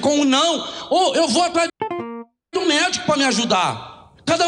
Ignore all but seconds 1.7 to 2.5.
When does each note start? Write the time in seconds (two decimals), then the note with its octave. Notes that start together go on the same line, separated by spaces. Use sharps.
1.82 A4
1.91 F4
2.00 A#3